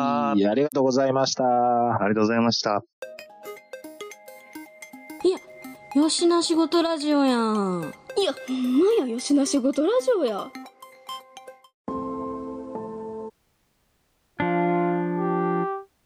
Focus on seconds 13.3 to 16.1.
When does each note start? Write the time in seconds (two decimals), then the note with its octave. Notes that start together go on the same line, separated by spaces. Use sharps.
14.40 F3 D4 F4
15.18 G4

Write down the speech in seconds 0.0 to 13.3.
はいありがとうございました。ありがとうございました。よしな仕事ラジオやん。いや、ほんまや、よしな仕事ラジオや。